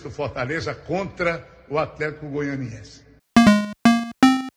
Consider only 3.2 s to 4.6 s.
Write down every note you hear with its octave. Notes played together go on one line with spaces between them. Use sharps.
A#3
G#3
A#3
C4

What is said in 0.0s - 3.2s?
do Fortaleza contra o Atlético Goianiense.